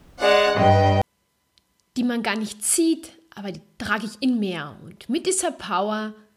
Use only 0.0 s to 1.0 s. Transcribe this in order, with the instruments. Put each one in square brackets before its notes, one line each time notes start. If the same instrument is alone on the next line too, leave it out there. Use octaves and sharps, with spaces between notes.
[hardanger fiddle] G#3 D5 [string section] F#5
[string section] G2 B4 [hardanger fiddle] D#5 G5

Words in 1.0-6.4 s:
die man gar nicht sieht, aber die trage ich in mir. Und mit dieser Power